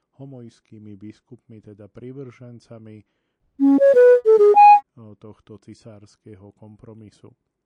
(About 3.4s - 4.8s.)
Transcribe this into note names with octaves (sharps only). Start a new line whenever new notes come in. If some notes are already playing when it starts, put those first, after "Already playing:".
C#4
C#5
B4
A4
G#4
G#5